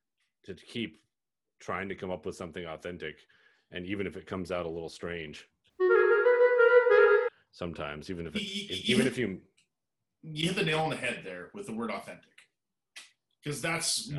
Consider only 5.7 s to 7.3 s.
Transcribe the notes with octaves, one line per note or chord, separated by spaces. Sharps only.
F#4
A#4
G#4
A#4
B4
B4
A#4
B4
G#4
A#4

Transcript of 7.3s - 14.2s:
sometimes even if it, even if you you hit the nail on the head there with the word authentic because that's yeah.